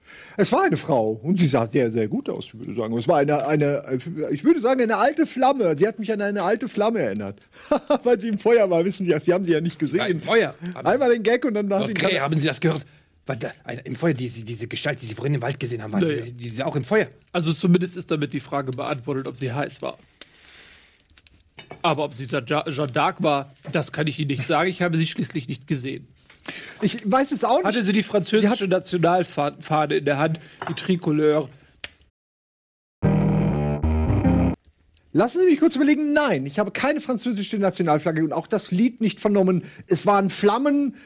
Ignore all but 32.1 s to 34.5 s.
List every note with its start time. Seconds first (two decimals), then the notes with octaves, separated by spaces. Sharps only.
33.03 A1 D#3 G3
33.51 D2
33.83 D#2
34.07 B1 G2
34.24 D2 G#2 F3 C4